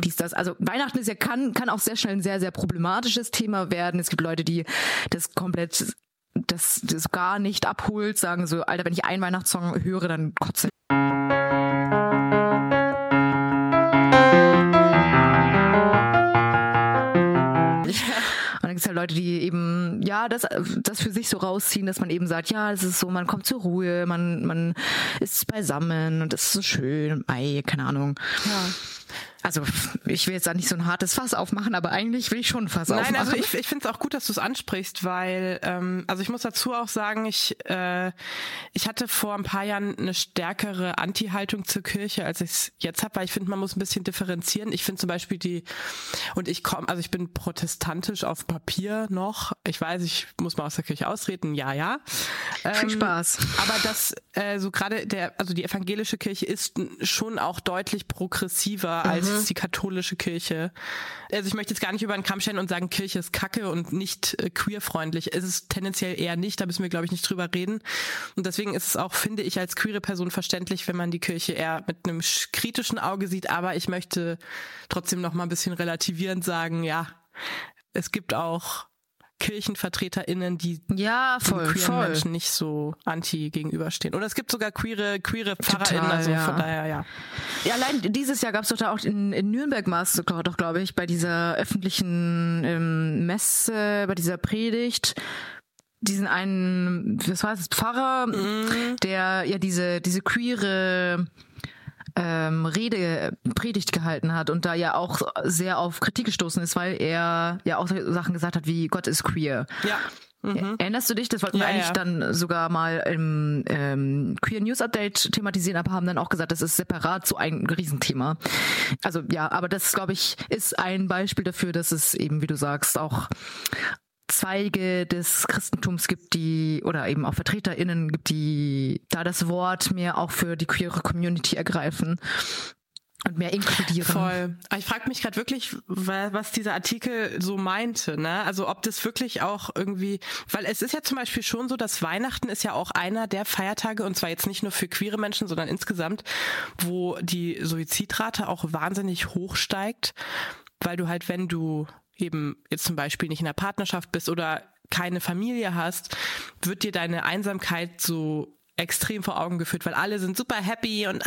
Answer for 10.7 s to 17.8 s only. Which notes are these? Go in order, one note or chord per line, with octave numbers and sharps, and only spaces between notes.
C#3
C#3
C#4
C#3
C#3
G#3
C#3
G#3
C#3
C#4
C#4
C#3
C#3
C#3
E4
C#3
C4
F3
F3
E4
E2
C3
E2
G3
G#3
A#2
F4
A#2
A#2
A#2
C4
F3
C3
E3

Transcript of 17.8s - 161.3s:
ich. Ja. Und dann gibt es halt Leute, die eben, ja, das, das für sich so rausziehen, dass man eben sagt, ja, es ist so, man kommt zur Ruhe, man, man ist beisammen und es ist so schön, ei, keine Ahnung. Ja also ich will jetzt da nicht so ein hartes Fass aufmachen, aber eigentlich will ich schon ein Fass Nein, aufmachen. Nein, also ich, ich finde es auch gut, dass du es ansprichst, weil ähm, also ich muss dazu auch sagen, ich äh, ich hatte vor ein paar Jahren eine stärkere Anti-Haltung zur Kirche, als ich es jetzt habe, weil ich finde, man muss ein bisschen differenzieren. Ich finde zum Beispiel die und ich komme, also ich bin protestantisch auf Papier noch. Ich weiß, ich muss mal aus der Kirche austreten, ja, ja. Ähm, Viel Spaß. Aber das äh, so gerade der, also die evangelische Kirche ist schon auch deutlich progressiver mhm. als mhm. die katholische Kirche. Also ich möchte jetzt gar nicht über den Kamm stellen und sagen, Kirche ist kacke und nicht äh, queerfreundlich. Es ist tendenziell eher nicht, da müssen wir, glaube ich, nicht drüber reden. Und deswegen ist es auch, finde ich, als queere Person verständlich, wenn man die Kirche eher mit einem kritischen Auge sieht. Aber ich möchte trotzdem noch mal ein bisschen relativierend sagen, ja, es gibt auch KirchenvertreterInnen, die ja, voll, queeren voll. Menschen nicht so anti gegenüberstehen. Oder es gibt sogar queere, queere PfarrerInnen, Total, also ja. von daher, ja. Ja, allein dieses Jahr gab es doch da auch in, in Nürnberg Maß, doch, glaube ich, bei dieser öffentlichen ähm, Messe, bei dieser Predigt, diesen einen, was war das, Pfarrer, mhm. der ja diese, diese queere ähm, Rede, Predigt gehalten hat und da ja auch sehr auf Kritik gestoßen ist, weil er ja auch Sachen gesagt hat wie Gott ist queer. Ja. Mhm. Erinnerst du dich? Das wollten ja, wir eigentlich ja. dann sogar mal im ähm, Queer News Update thematisieren, aber haben dann auch gesagt, das ist separat so ein Riesenthema. Also ja, aber das, glaube ich, ist ein Beispiel dafür, dass es eben, wie du sagst, auch Zweige des Christentums gibt, die oder eben auch VertreterInnen gibt, die da das Wort mehr auch für die queere Community ergreifen und mehr inkludieren. Voll. Ich frage mich gerade wirklich, was dieser Artikel so meinte. Ne? Also ob das wirklich auch irgendwie, weil es ist ja zum Beispiel schon so, dass Weihnachten ist ja auch einer der Feiertage und zwar jetzt nicht nur für queere Menschen, sondern insgesamt, wo die Suizidrate auch wahnsinnig hoch steigt, weil du halt, wenn du eben jetzt zum Beispiel nicht in einer Partnerschaft bist oder keine Familie hast, wird dir deine Einsamkeit so extrem vor Augen geführt, weil alle sind super happy und